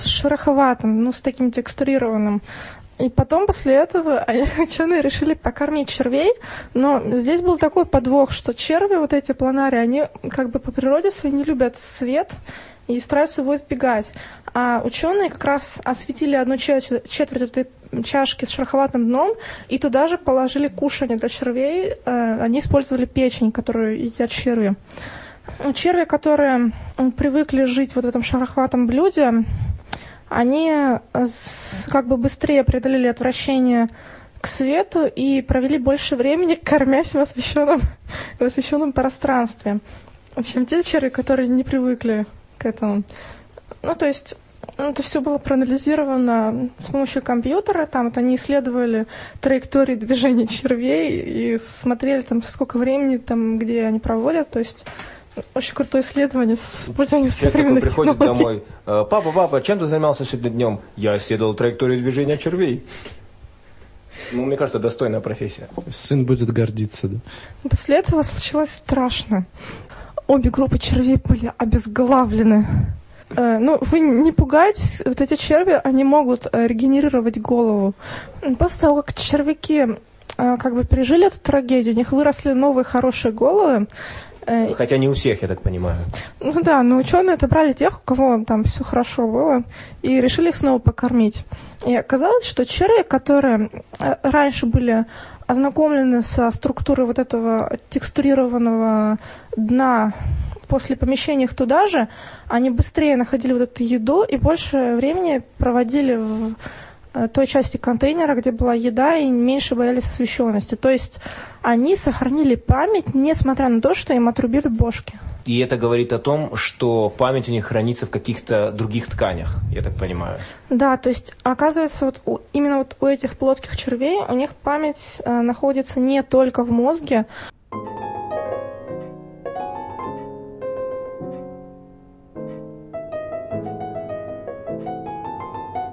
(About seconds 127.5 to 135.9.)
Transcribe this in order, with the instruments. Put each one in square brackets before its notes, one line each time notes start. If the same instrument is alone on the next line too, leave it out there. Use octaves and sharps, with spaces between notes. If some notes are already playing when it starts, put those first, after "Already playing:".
[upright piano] A2 G#3 C4 C6
A5
A5
G#5
G#5
D#5
C#5
C5
C#5
D#3 F#3 C4 C5
C#5
F#5
G#5
A5
A5
C6
C#3 G#3 C4 A5
C5
C5
C5
C5
C#3 F#3 C4
D#3 A3 C4 C5
E5
D#5
E5
A2 E3 G#3 E5
F#5
F#5
E5
D#5
D#5
C#5
C3 E3 A3 C4 E5
F#5
G#5
A5
C6
A5
F#5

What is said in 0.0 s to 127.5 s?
шероховатым, ну, с таким текстурированным. И потом после этого ученые решили покормить червей, но здесь был такой подвох, что черви, вот эти планари, они как бы по природе своей не любят свет, и стараются его избегать. А ученые как раз осветили одну четверть этой чашки с шероховатым дном и туда же положили кушание для червей. Э, они использовали печень, которую едят черви. Черви, которые привыкли жить вот в этом шероховатом блюде, они э, как бы быстрее преодолели отвращение к свету и провели больше времени, кормясь в освещенном, в освещенном пространстве, чем те черви, которые не привыкли к этому. Ну, то есть это все было проанализировано с помощью компьютера, там вот они исследовали траектории движения червей и смотрели там сколько времени там, где они проводят, то есть очень крутое исследование с использованием современных приходит домой. «Э, папа, папа, чем ты занимался сегодня днем? Я исследовал траекторию движения червей. Ну, мне кажется, достойная профессия. Сын будет гордиться, да. После этого случилось страшно обе группы червей были обезглавлены. Э, ну, вы не пугайтесь, вот эти черви, они могут э, регенерировать голову. После того, как червяки э, как бы пережили эту трагедию, у них выросли новые хорошие головы. Хотя не у всех, я так понимаю. Ну да, но ученые отобрали тех, у кого там все хорошо было, и решили их снова покормить. И оказалось, что черви, которые раньше были ознакомлены со структурой вот этого текстурированного дна после помещения их туда же, они быстрее находили вот эту еду и больше времени проводили в э, той части контейнера, где была еда, и меньше боялись освещенности. То есть они сохранили память, несмотря на то, что им отрубили бошки. И это говорит о том, что память у них хранится в каких-то других тканях, я так понимаю. Да, то есть оказывается, вот у, именно вот у этих плоских червей у них память э, находится не только в мозге,